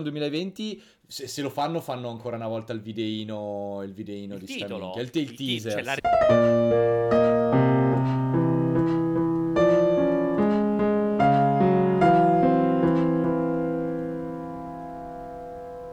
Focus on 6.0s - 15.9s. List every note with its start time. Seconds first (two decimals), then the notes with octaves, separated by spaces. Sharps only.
6.05 F5
6.13 E5
6.21 D#5
6.29 A#2 D5
6.71 A#3
7.11 A#3 D#5
7.52 C3
7.93 C3
8.34 E3
8.75 E3
9.15 E3
9.56 F3 D5
9.98 C#4
10.38 G#3
10.79 G#3
11.19 C#3 F5
11.60 F#3
12.01 E3 F5
12.43 C4
12.83 E3
13.24 E3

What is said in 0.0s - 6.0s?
2020. Se, se lo fanno, fanno ancora una volta il videino, il videino Il di titolo, il, il il teaser. cioè la sì.